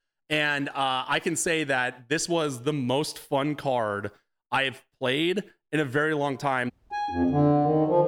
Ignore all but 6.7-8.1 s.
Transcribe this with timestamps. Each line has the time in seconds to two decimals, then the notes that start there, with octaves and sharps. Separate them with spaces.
6.92 G#5
7.10 F2
7.30 D3
7.64 D#3
7.87 F3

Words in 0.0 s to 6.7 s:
And uh, I can say that this was the most fun card I've played in a very long time.